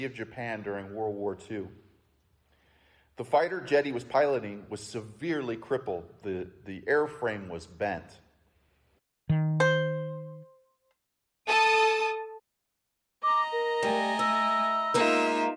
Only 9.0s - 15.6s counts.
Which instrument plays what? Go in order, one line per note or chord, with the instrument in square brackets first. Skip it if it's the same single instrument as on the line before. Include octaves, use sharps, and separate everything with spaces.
[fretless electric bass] D#3
[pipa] C5
[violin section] A4 A5 D#6
[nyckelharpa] D#5 A#5 [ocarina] D6
[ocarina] A#4
[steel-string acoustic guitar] G3 [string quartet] A3 G#5
[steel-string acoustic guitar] E4 [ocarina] E6
[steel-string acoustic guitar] G#3 A#3 A#4 [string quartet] D#4 F4 E5